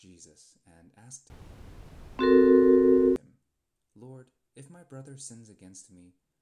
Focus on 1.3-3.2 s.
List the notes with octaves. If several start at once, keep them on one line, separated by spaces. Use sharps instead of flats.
C4 F#4 A4 A#4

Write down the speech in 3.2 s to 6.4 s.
him, Lord, if my brother sins against me,